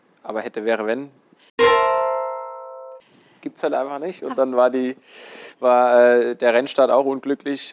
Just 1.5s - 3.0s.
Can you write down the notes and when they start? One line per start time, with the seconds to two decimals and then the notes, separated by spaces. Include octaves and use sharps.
1.59 A#4 C5 E5 A5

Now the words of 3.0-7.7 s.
gibt es halt einfach nicht. Und dann war, die, war äh, der Rennstart auch unglücklich.